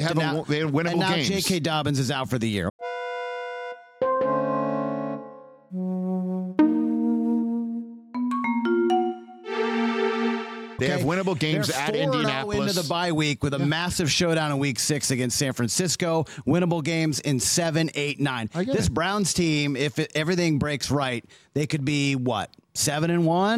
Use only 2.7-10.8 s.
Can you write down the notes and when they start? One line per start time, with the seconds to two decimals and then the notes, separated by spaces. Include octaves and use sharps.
2.82 B4 F5
4.02 C5
4.21 D3 A3 C#4 C5
5.71 F#3
6.59 A#3 D#4
8.15 B3
8.31 C#6
8.44 A#3
8.65 F4
8.90 F#5
9.43 A#3 G4 A4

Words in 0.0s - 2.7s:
have And a now, they have winnable and now games. J.K. Dobbins is out for the year.